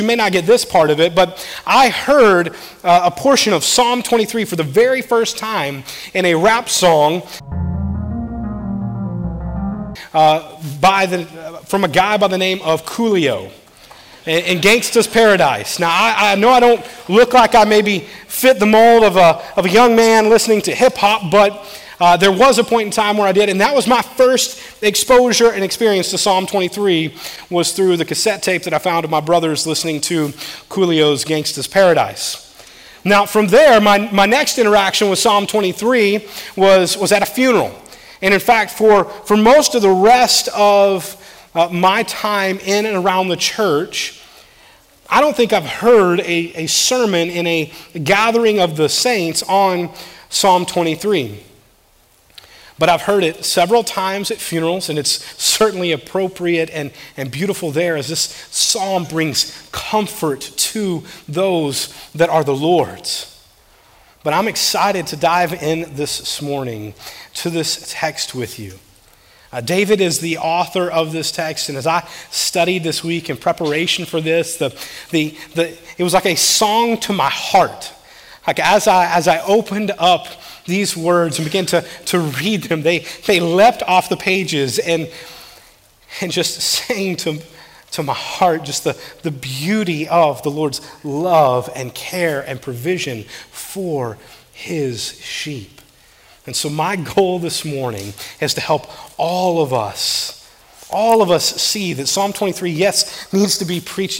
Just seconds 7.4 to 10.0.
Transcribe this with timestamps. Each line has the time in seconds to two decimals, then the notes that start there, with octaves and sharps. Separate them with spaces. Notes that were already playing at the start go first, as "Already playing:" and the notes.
Already playing: C#3
7.51 E2 F3
7.73 E2 G3
7.94 A#2 G#3
8.11 A#3
8.17 C2
8.27 A#3
8.37 A#2
8.43 G#3
8.59 A#2 G3
8.81 A#2
8.95 G3
9.02 A#2 F3
9.23 C2 E3
9.40 C3 F3
9.56 G3
9.67 C2 G#3